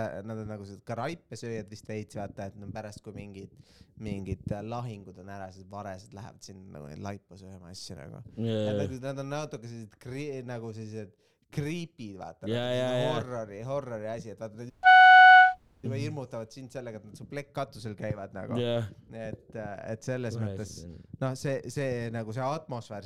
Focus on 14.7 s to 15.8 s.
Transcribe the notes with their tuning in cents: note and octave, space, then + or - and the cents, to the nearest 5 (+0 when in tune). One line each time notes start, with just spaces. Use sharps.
F#5 +5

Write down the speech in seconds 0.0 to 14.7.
nad on nagu see ka raipesööjad vist veits vaata, et no pärast, kui mingid, mingid lahingud on ära, siis varesed lähevad sinna nagu neid laipa sööma asju nagu. Nad, nad on natuke sellised nagu sellised creepy'd vaata. Ja, ja, ja. horrori, horrori asi, et vaata nad